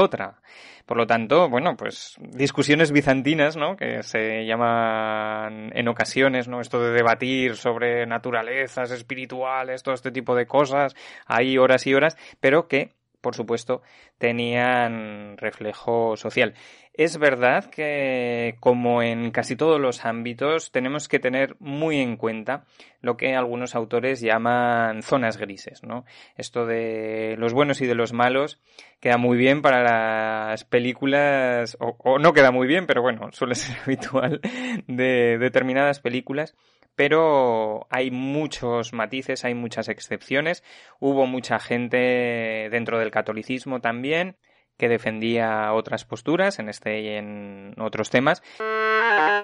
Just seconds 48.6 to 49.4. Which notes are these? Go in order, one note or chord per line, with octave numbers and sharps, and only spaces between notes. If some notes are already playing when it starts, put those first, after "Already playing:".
Already playing: A3
A#3
G#3
D#3
G#3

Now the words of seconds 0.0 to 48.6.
otra. Por lo tanto, bueno, pues discusiones bizantinas, ¿no? Que se llaman en ocasiones, ¿no? Esto de debatir sobre naturalezas espirituales, todo este tipo de cosas, hay horas y horas, pero que por supuesto, tenían reflejo social. Es verdad que, como en casi todos los ámbitos, tenemos que tener muy en cuenta lo que algunos autores llaman zonas grises, ¿no? Esto de los buenos y de los malos queda muy bien para las películas, o, o no queda muy bien, pero bueno, suele ser habitual de determinadas películas pero hay muchos matices, hay muchas excepciones. Hubo mucha gente dentro del catolicismo también que defendía otras posturas en este y en otros temas.